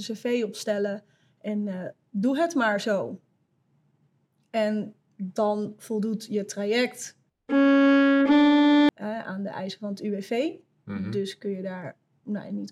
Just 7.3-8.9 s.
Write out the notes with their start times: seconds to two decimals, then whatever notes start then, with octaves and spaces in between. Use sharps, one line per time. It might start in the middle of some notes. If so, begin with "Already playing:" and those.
7.50 C#4
8.27 D4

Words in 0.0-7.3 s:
een cv opstellen en doe het maar zo. En dan voldoet je traject